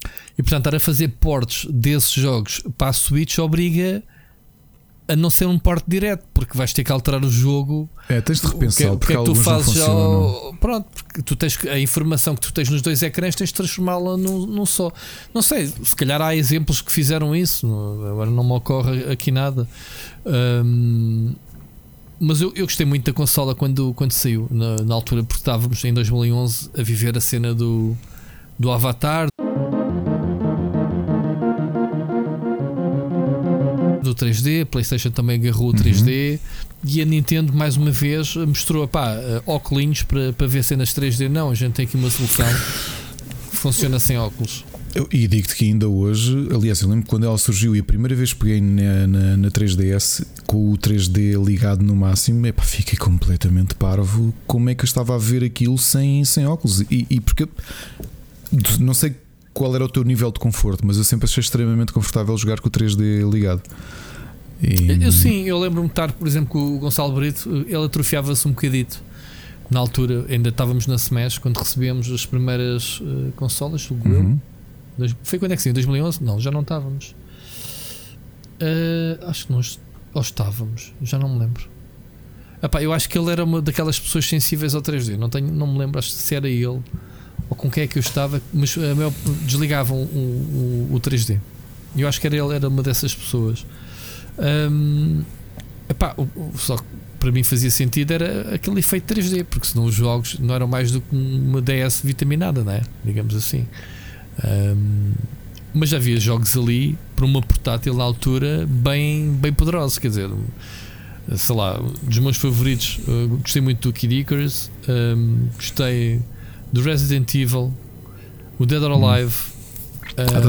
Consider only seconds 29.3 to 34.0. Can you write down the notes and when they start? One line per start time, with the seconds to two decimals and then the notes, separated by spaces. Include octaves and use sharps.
29.39 A3 C4 D#4
29.56 C#3
29.72 A3 C4 D#4
29.89 F2
30.06 D#3 A3
30.23 F2
30.40 D#3 A3
30.57 F2
30.74 D#3 A3
30.91 F2
31.08 D#3 A3
31.24 D#3
31.42 A#3 F4
31.58 D#3
31.75 A#3 F4
31.92 D#3
32.09 A#3 F4
32.26 D#3
32.42 A#3 F4
32.59 C#3
32.76 F3 C4
32.93 C#3
33.10 F3 C4
33.26 C#3
33.43 F3 C4
33.60 C#3
33.78 F3 C4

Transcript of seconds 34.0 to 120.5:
do 3D, a PlayStation também agarrou o 3D e a Nintendo mais uma vez mostrou pá, eh, óculos para, para ver cenas 3D. Não, a gente tem aqui uma solução que funciona sem óculos. Eu- e digo-te que ainda hoje, aliás, eu lembro quando ela surgiu e a primeira vez peguei na, na, na 3DS com o 3D ligado no máximo, epá, fiquei completamente parvo. Como é que eu estava a ver aquilo sem, sem óculos? E, e porque não sei qual era o teu nível de conforto, mas eu sempre achei extremamente confortável jogar com o 3D ligado. E- Eu sim, eu lembro-me de estar, por exemplo, com o Gonçalo Brito, ele atrofiava-se um bocadito. Na altura, ainda estávamos na Smash quando recebemos as primeiras eh, consolas, eu. Uhum. Dois- Foi quando é que sim? 2011? Não, já não estávamos. Eh, acho que nós ou estávamos, já não me lembro. Epá, eu acho que ele era uma daquelas pessoas sensíveis ao 3D. Não, tenho, não me lembro acho se era ele ou com quem é que eu estava, mas a maior- desligavam o, o, o 3D. Eu acho que era ele, era uma dessas pessoas. Hum, epá, o- o- só que para mim fazia sentido era aquele efeito 3D, porque senão os jogos não eram mais do que uma DS vitaminada, não é? Digamos assim. Hum, mas já havia jogos ali para uma portátil na altura bem, bem poderosos, quer dizer, sei lá, dos meus favoritos, uh, gostei muito do Kid Icarus, um, gostei do Resident Evil, o Dead or Alive. Ah, está